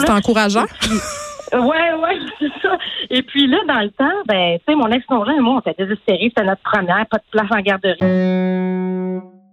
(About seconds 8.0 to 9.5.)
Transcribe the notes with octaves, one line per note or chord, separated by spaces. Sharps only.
F#3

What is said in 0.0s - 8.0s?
C'est encourageant. Ouais, ouais, c'est ça. Et puis là, dans le temps, ben, tu sais, mon ex-conjoint et moi, on était désespérés. C'était notre première, pas de place en garderie.